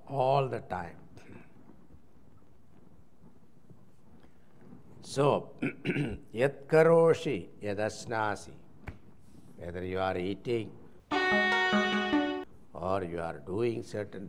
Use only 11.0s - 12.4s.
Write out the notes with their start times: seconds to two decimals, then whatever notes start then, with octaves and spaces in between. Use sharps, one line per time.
11.12 D4 F#4
11.32 G#3
11.52 A#4
11.73 G#3
11.93 G#3
12.13 D4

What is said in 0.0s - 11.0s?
all the time. So, yat karoshi yadasnasi, whether you are eating